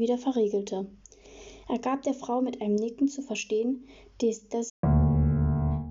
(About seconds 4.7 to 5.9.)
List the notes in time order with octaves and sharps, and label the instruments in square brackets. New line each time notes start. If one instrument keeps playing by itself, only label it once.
[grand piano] D#1 D2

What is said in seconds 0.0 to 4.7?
wieder verriegelte. Er gab der Frau mit einem Nicken zu verstehen, dass